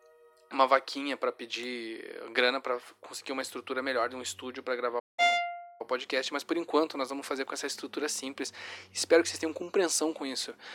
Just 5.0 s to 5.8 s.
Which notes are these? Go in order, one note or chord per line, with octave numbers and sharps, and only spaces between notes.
F5